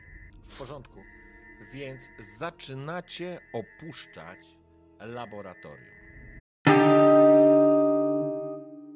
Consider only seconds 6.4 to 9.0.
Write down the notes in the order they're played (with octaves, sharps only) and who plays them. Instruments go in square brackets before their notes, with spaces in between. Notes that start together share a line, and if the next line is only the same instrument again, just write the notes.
[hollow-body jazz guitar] D3 [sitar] D#4 G4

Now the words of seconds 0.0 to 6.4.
W porządku. Więc zaczynacie opuszczać laboratorium.